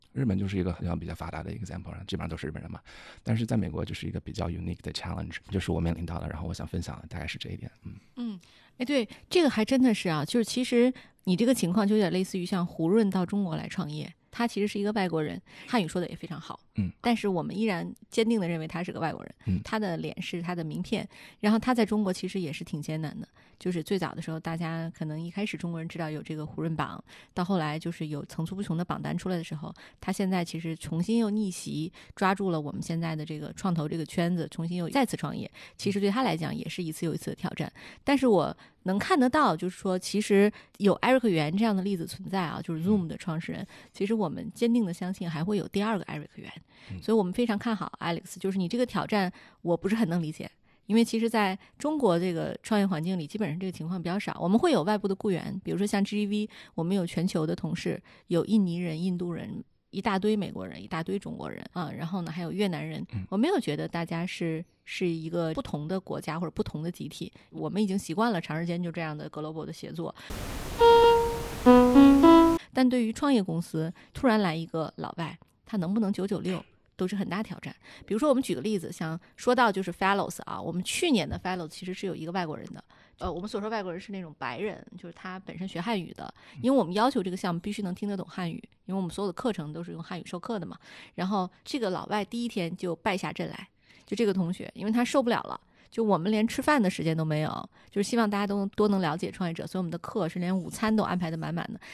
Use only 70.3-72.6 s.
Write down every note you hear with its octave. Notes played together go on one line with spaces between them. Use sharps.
A#4
B3
C#4
E4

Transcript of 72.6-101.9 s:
但对于创业公司突然来一个老外，他能不能九九六？都是很大挑战。比如说，我们举个例子，像说到就是 Fellows 啊，我们去年的 Fellows 其实是有一个外国人的，呃，我们所说外国人是那种白人，就是他本身学汉语的，因为我们要求这个项目必须能听得懂汉语，因为我们所有的课程都是用汉语授课的嘛。然后这个老外第一天就败下阵来，就这个同学，因为他受不了了。就我们连吃饭的时间都没有，就是希望大家都多能了解创业者，所以我们的课是连午餐都安排的满满的。